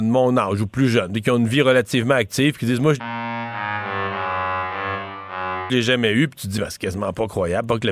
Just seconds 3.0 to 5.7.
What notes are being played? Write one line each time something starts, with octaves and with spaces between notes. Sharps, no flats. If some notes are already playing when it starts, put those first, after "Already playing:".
Already playing: A#2
G#2
G2
F#2
G2
F#2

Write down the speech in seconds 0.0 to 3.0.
mon âge ou plus jeunes, qui ont une vie relativement active, qui disent Moi je